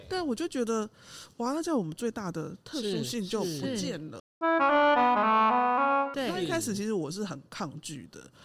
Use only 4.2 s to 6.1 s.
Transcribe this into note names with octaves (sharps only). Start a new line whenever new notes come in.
E4
C#4
D4
B3
G#3
A3
B3
C#4